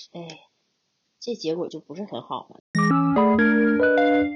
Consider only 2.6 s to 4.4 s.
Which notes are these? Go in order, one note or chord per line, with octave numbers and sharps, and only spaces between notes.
E3 G#3 D6 A#6
C#4 E6
A3 G#4 D5 F#5 B5
A3 D4 A#4 G#6
B4 D#5 F#6
F5